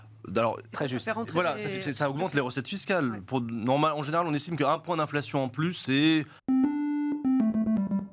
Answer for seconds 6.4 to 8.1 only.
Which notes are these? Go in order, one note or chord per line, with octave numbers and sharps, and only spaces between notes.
C4
D4
C4
A3
A3
A3
G3
G3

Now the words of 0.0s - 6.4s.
Alors, Très juste. Voilà, les- ça, augmente les recettes fiscales. Ouais. Pour, normal, en général, on estime qu'un point d'inflation en plus, c'est